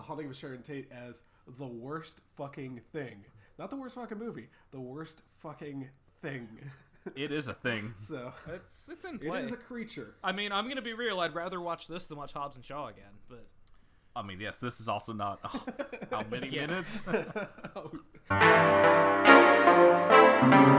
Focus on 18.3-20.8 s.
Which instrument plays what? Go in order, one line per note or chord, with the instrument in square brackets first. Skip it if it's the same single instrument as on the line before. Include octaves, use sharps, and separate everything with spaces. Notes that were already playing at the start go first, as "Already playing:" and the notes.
Already playing: [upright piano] G2
[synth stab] E3 A3
E3
G#3 C#4 F4 A#4
F3
A3 C4 E4
[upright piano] C3
[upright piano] C#3 [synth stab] G3